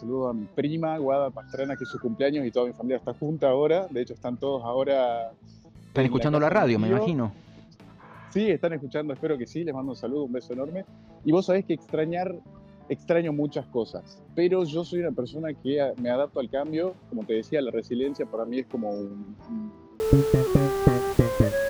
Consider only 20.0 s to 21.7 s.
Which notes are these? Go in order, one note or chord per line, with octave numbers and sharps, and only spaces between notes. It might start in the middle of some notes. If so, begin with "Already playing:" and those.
Already playing: A4
C#3
C3
F#4
C#3 G4
B2
A#2 C5
G#2
D5
C#5